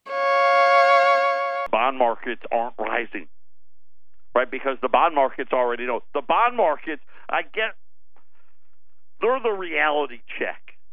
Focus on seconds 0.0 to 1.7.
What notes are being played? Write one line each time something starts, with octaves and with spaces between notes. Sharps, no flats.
C#5 F5